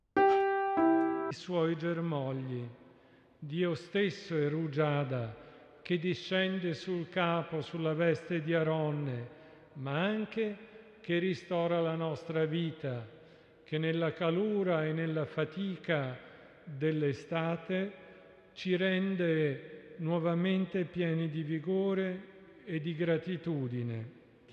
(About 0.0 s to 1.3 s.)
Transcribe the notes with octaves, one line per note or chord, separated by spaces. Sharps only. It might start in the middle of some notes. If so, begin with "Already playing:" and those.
G4
E4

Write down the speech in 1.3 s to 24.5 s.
suoi germogli. Dio stesso è rugiada, che discende sul capo, sulla veste di Aronne, ma anche che ristora la nostra vita, che nella calura e nella fatica dell'estate ci rende nuovamente pieni di vigore e di gratitudine.